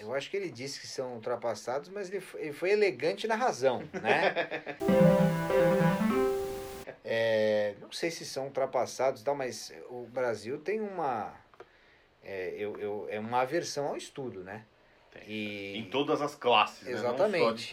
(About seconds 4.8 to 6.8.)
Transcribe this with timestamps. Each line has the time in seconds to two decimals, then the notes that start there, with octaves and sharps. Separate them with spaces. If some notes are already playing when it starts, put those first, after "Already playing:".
Already playing: E4 G4
4.88 G3 C5
5.00 E3
5.04 D5
5.10 G3
5.19 E3
5.49 G3 C5
5.60 E3
5.70 G3
5.80 E3
5.90 G3
6.00 A3
6.10 C4 G4